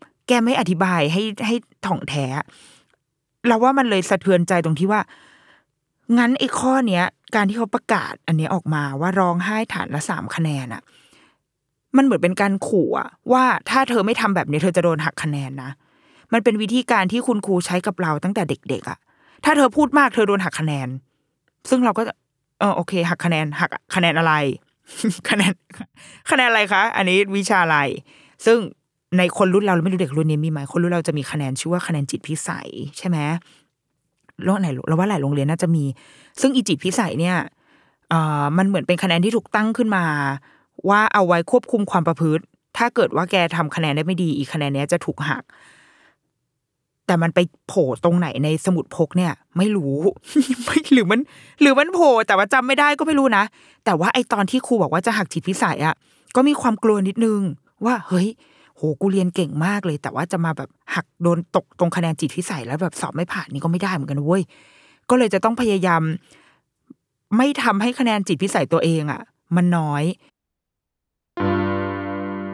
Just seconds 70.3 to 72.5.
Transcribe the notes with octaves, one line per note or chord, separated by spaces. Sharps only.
G2 F4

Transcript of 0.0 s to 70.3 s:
แกไม่อธิบายให้ให้ถ่องแท้เราว่ามันเลยสะเทือนใจตรงที่ว่างั้นไอ้ข้อเนี้ย การที่เขาประกาศอันนี้ออกมาว่าร้องไห้ฐานละสามคะแนนอะมันเหมือนเป็นการขู่อะว่าถ้าเธอไม่ทำแบบนี้เธอจะโดนหักคะแนนนะมันเป็นวิธีการที่คุณครูใช้กับเราตั้งแต่เด็ก ๆอะถ้าเธอพูดมากเธอโดนหักคะแนนซึ่งเราก็เออโอเค หักคะแนนหักคะแนนอะไรคะแนนคะแนนอะไรคะ อันนี้วิชาอะไรซึ่งในคนรุ่นเราไม่รู้เด็กรุ่นนี้มีไหมคนรุ่นเราจะมีคะแนนชื่อว่าคะแนนจิตพิสัยใช่ไหมโรงไหนเราว่าหลายโรงเรียนน่าจะมีซึ่งอีจิตพิสัยเนี่ยเอ่อมันเหมือนเป็นคะแนนที่ถูกตั้งขึ้นมาว่าเอาไว้ควบคุมความประพฤติถ้าเกิดว่าแกทำคะแนนได้ไม่ดี อีกคะแนนนี้จะถูกหักแต่มันไปโผล่ตรงไหนในสมุดพกเนี่ย ไม่รู้ไม่หรือมันหรือมันโผล่แต่ว่าจำไม่ได้ก็ไม่รู้นะแต่ว่าไอตอนที่ครูบอกว่าจะหักจิตพิสัยอะก็มีความกลัวนิดนึงว่าเฮ้ยโหกูเรียนเก่งมากเลย แต่ว่าจะมาแบบหักโดนตกตรงคะแนนจิตพิสัยแล้วแบบสอบไม่ผ่านนี่ก็ไม่ได้เหมือนกันเว้ยก็เลยจะต้องพยายามไม่ทำให้คะแนนจิตพิสัยตัวเองอะมันน้อย